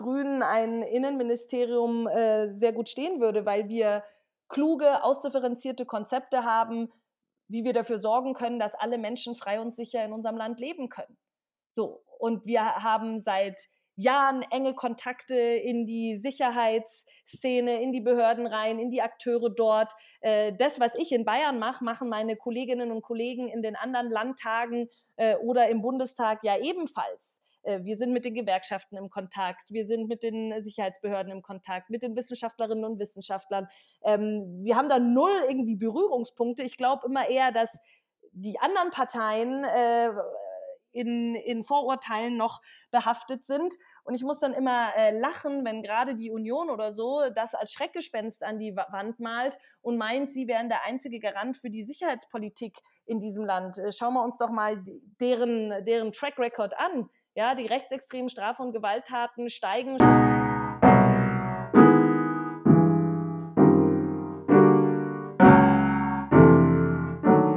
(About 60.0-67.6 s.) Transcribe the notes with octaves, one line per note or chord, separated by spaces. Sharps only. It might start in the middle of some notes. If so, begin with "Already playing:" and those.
Already playing: C#2 B2 G#3 B3 D#4
C2 B2 F#3
D#3 G#3 B3 E4 G#4
G2 E3 G#3
F#2 D#3 G3 C4 F4
D3 G3 A#3 D4 F#4
C#2 C#3 F#3
F2 C3 E3 A3 D4
D#3 F#3 A3 D4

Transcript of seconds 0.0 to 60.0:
Grünen ein Innenministerium äh, sehr gut stehen würde, weil wir kluge, ausdifferenzierte Konzepte haben, wie wir dafür sorgen können, dass alle Menschen frei und sicher in unserem Land leben können. So. Und wir haben seit Jahren enge Kontakte in die Sicherheitsszene, in die Behörden rein, in die Akteure dort. Äh, das, was ich in Bayern mache, machen meine Kolleginnen und Kollegen in den anderen Landtagen äh, oder im Bundestag ja ebenfalls. Äh, wir sind mit den Gewerkschaften im Kontakt, wir sind mit den Sicherheitsbehörden im Kontakt, mit den Wissenschaftlerinnen und Wissenschaftlern. Ähm, wir haben da null irgendwie Berührungspunkte. Ich glaube immer eher, dass die anderen Parteien äh, in, in Vorurteilen noch behaftet sind. Und ich muss dann immer äh, lachen, wenn gerade die Union oder so das als Schreckgespenst an die Wand malt und meint, sie wären der einzige Garant für die Sicherheitspolitik in diesem Land. Äh, schauen wir uns doch mal deren, deren Track Record an. Ja, die rechtsextremen Straf- und Gewalttaten steigen,